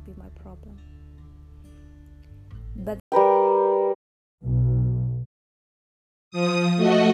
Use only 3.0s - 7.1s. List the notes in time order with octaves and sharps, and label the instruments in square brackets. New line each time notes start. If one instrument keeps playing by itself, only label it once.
[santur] G3 A#4 B4 G5
[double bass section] B1
[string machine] F3 D#6
A3 F#4 D#5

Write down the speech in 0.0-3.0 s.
be my problem. But